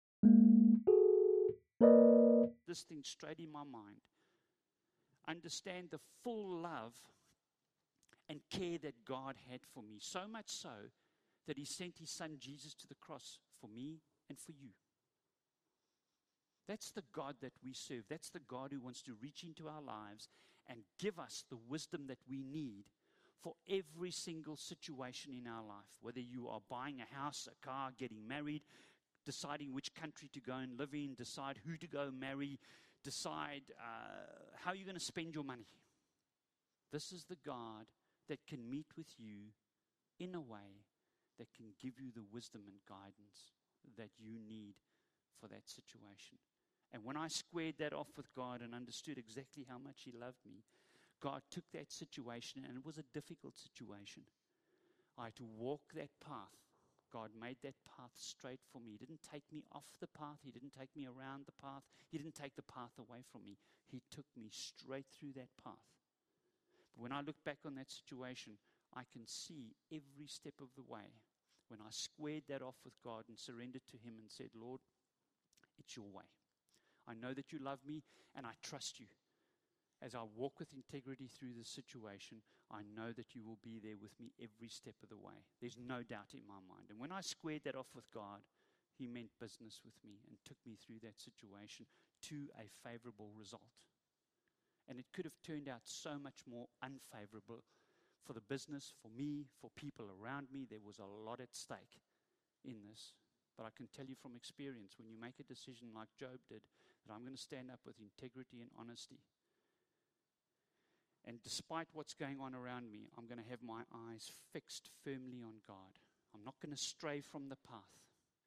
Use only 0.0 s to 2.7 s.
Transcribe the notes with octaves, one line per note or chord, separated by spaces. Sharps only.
G#3 A#3
F#4 G#4 A4
A#3 A#4 B4 D5 D#5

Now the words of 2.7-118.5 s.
this thing straight in my mind, understand the full love and care that God had for me. So much so that He sent His Son Jesus to the cross for me and for you. That's the God that we serve. That's the God who wants to reach into our lives and give us the wisdom that we need for every single situation in our life. Whether you are buying a house, a car, getting married, deciding which country to go and live in, decide who to go marry, decide uh, how you're going to spend your money. This is the God that can meet with you in a way that can give you the wisdom and guidance that you need for that situation. And when I squared that off with God and understood exactly how much He loved me, God took that situation, and it was a difficult situation. I had to walk that path God made that path straight for me. He didn't take me off the path. He didn't take me around the path. He didn't take the path away from me. He took me straight through that path. But when I look back on that situation, I can see every step of the way when I squared that off with God and surrendered to Him and said, Lord, it's your way. I know that you love me and I trust you as I walk with integrity through this situation, I know that you will be there with me every step of the way. There's no doubt in my mind. And when I squared that off with God, He meant business with me and took me through that situation to a favorable result. And it could have turned out so much more unfavorable for the business, for me, for people around me. There was a lot at stake in this. But I can tell you from experience, when you make a decision like Job did, that I'm going to stand up with integrity and honesty and despite what's going on around me, I'm going to have my eyes fixed firmly on God. I'm not going to stray from the path.